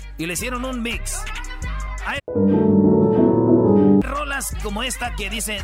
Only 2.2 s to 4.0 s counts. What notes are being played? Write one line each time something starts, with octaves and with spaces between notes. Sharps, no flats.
B4
G2 A#4
D#3 F#3 A3
G2
D#3 F#3 A3
A#4
A#2 A4
F#3 B3 E4
A#2
F#3 B3 E4
A4
G2 G#4
D3 G3